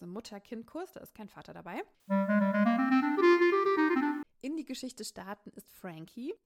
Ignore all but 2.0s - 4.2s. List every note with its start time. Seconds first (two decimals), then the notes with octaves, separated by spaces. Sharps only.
2.10 G3
2.28 G#3
2.40 G3
2.53 G#3
2.65 A#3
2.78 C4
2.91 C4
3.02 D4
3.17 G4
3.21 F4
3.41 F4
3.52 G4
3.65 G4
3.77 D#4
3.90 F4
3.96 C4
4.02 D4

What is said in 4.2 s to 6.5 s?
in die Geschichte starten, ist Frankie.